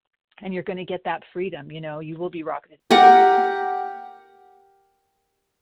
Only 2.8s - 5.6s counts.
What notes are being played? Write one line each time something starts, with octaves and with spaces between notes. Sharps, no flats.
G4 A#4 F#5